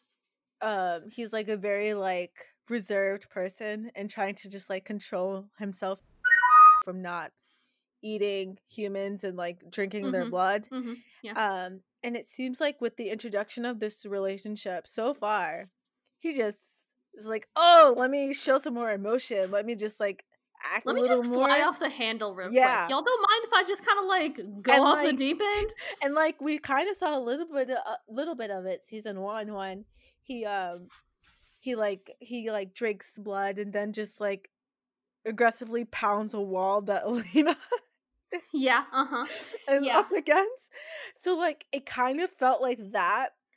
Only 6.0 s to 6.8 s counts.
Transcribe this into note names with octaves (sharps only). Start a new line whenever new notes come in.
F#6
A#6
F#6
B5
D#6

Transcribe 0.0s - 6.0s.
um he's like a very like reserved person and trying to just like control himself